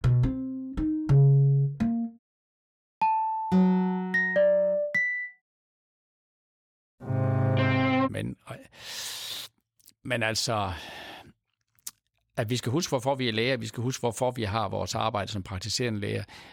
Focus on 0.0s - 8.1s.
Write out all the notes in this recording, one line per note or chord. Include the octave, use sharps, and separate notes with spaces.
B2
C4
D#4
C#3
A#3
A5
F#3
A#6
D5
B6
G#2 C3
C4